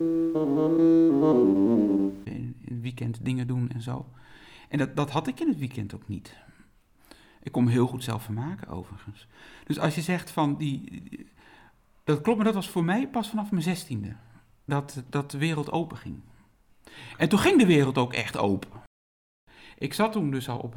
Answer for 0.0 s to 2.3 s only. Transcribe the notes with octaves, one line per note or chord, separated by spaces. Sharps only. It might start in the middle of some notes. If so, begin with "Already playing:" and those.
Already playing: E3
D#3
C#3
D#3
E3
E3
C#3
D#3
B2
G2
G2
A#2
G#2
G2
G2